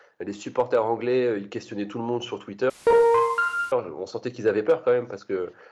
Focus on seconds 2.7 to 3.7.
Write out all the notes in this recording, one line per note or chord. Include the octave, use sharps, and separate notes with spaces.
A#4
C6
F6